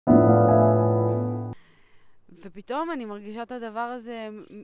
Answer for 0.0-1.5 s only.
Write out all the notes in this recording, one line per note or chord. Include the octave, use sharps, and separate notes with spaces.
A2 F3 B3 D4 E5
D5 F5
E5 G#5